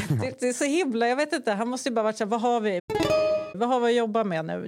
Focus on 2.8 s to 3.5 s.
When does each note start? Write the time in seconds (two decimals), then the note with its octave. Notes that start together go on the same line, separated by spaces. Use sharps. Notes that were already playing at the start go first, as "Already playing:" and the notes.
2.90 A4
2.95 G#4
3.00 E4
3.05 D5
3.10 D#5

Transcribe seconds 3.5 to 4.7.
Vad har vi att jobba med nu?